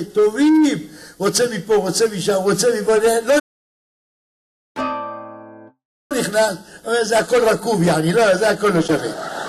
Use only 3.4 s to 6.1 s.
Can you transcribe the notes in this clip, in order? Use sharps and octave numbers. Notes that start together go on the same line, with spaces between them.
A2 C4 D5 D#5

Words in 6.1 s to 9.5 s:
נכנס, אומר, זה הכל רקוב, יעני, לא, זה הכל לא שווה.